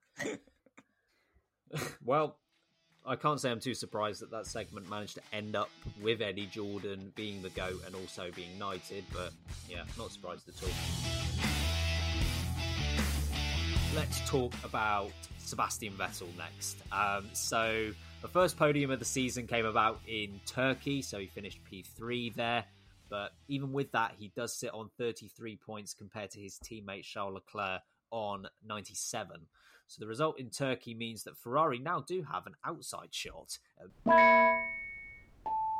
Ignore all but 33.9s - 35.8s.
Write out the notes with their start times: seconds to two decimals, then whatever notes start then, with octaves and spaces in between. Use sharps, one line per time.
34.06 A#3 E5 B5 G#6
34.18 A#6 C#7
35.46 A5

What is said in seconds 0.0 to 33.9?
well, I can't say I'm too surprised that that segment managed to end up with Eddie Jordan being the GOAT and also being knighted, but yeah, not surprised at all. Let's talk about Sebastian Vettel next. Um, so, the first podium of the season came about in Turkey, so he finished P3 there. But even with that, he does sit on 33 points compared to his teammate Charles Leclerc on 97. So the result in Turkey means that Ferrari now do have an outside shot at